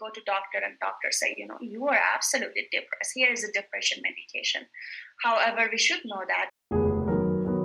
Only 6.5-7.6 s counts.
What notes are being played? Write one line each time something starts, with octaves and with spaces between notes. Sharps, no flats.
F1 D#2 C#3 G#3 B3 G#4
F#2 D#3 F#3 B3 A#4
D#3 F#3 B3